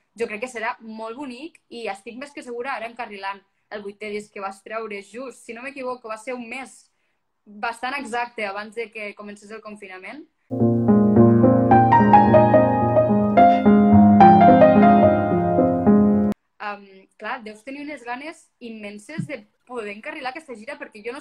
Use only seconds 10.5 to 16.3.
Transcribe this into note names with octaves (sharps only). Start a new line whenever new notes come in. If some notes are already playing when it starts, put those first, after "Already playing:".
Already playing: A#2 C4
A#2
G#3
A#2
C4
A#2 G5
A#5
G#3
G#5
A#2
D#5
C4 D#5
A#2
D#5
G#3
C4 F5
G#3
G#2
F3 G5
F5
C4
D#5
G#3
F5
G#2 D#5
F3
C4
G#3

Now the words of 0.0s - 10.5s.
jo crec que serà molt bonic i estic més que segura ara encarrilant el vuitè disc que vas treure just, si no m'equivoco, va ser un mes bastant exacte abans de que comencés el confinament.